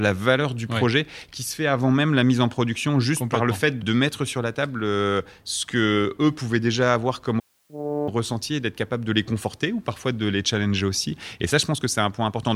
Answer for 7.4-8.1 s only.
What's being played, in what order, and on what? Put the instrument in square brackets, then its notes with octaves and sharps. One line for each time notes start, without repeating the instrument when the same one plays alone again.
[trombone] D3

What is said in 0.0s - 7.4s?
la valeur du projet qui se fait avant même la mise en production, juste par le fait de mettre sur la table euh, ce que eux pouvaient déjà avoir comme